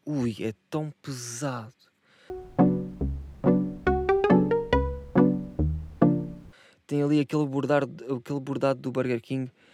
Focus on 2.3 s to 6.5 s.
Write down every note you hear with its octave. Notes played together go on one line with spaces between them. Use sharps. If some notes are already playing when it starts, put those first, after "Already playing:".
Already playing: F#4
C#3 F#3 B3 D4
C#2
C#3 F#3 B3 D4
C#2 F#4
G4
G#4
C#3 F#3 B3 D4 A4
A#4
C#2 B4
C#3 F#3 B3 D4
D#2
C#3 F3 A#3 D4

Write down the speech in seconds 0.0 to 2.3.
Ui, é tão pesado